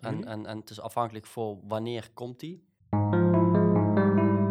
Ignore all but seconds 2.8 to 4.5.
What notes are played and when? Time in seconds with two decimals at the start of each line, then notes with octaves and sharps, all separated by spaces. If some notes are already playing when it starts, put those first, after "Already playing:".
2.93 G#2
3.13 F3
3.34 E4
3.55 G#3
3.76 G#2
3.97 G3
4.18 E4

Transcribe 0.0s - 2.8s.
En, Jullie? en, en het is afhankelijk voor wanneer komt die.